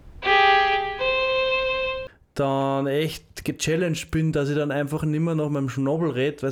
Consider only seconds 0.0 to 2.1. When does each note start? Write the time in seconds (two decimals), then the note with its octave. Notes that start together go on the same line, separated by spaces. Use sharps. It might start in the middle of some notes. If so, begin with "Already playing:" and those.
0.23 G4 G#4
1.00 C5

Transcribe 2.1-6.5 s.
dann echt gechallenged bin, dass ich dann einfach nicht mehr nach meinem Schnabel rede, weil